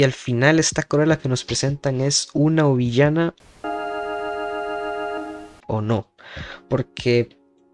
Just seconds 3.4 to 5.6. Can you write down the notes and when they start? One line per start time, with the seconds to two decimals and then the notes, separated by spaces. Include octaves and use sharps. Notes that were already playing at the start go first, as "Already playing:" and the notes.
3.64 D#4 G#4 F5